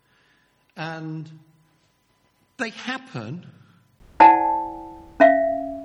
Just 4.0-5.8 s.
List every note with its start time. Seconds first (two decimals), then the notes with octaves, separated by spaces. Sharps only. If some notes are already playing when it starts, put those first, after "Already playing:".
4.20 E4 C5 D5 F#5 G#5 A5
5.20 C#4 E5 F5